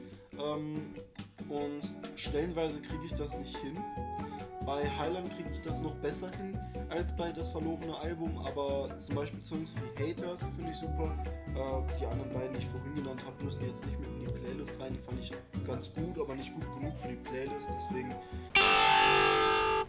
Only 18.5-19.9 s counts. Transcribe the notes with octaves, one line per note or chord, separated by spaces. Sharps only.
G4 A4